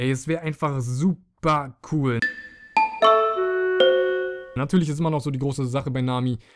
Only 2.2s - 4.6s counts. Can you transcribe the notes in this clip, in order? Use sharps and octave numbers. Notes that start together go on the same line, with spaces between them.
A6
A5
A4 E5 C#6 E6
F#4
C5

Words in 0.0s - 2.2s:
Ey, es wäre einfach super cool.